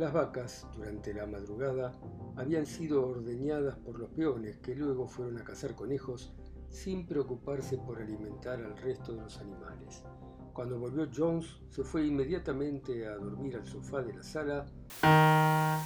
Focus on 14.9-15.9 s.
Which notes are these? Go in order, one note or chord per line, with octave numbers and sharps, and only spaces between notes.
D#3